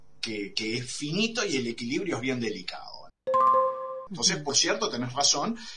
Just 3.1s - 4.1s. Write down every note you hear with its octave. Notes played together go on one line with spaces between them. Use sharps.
C5
C6
D6
C6
C5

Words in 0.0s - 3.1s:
que, es finito y el equilibrio es bien delicado.